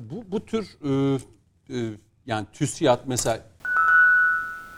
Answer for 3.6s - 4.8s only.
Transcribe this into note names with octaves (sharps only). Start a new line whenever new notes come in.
F#6
E6
F#6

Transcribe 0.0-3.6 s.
Bu bu tür e, e, yani TÜSİAD mesela